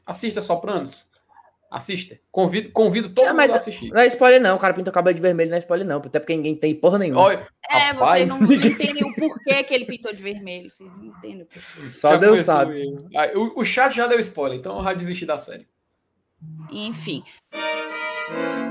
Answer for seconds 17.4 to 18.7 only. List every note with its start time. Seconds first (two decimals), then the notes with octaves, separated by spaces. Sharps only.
17.54 D#4 A#4 D5 D#5
17.89 A#4 D#5 B5
18.31 E3 A#3 C#4 C5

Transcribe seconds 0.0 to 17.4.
Assista Sopranos. Assista. Convido, convido todo É, mundo a assistir. Não é spoiler, não. O cara pinta o cabelo de vermelho, não é spoiler, não. Até porque ninguém tem porra nenhuma. Olha, É, Rapaz. vocês não entendem o porquê que ele pintou de vermelho. Vocês não entendem o porquê. Só já Deus sabe. Ah, O, o chat já deu spoiler, então eu já desisti da série. Enfim,